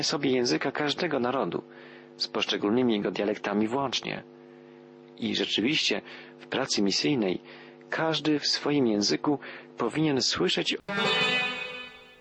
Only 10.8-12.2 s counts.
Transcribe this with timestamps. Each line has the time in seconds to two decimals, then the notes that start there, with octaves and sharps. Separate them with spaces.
10.89 G3
10.97 A3
11.05 B3
11.21 B3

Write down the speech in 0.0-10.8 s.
sobie języka każdego narodu, z poszczególnymi jego dialektami włącznie. I rzeczywiście w pracy misyjnej każdy w swoim języku powinien słyszeć